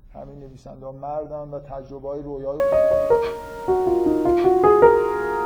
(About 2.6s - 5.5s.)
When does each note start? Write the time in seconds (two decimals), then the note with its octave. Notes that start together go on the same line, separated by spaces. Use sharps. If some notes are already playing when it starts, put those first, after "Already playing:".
Already playing: C#5
2.72 D#5
2.91 C#5
3.10 A#4
3.68 F#4
3.87 F4
4.06 D#4
4.25 F4
4.44 F#4
4.64 G#4
4.82 A#4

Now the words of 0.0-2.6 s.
همه نویسنده ها مردن و تجربه های رویای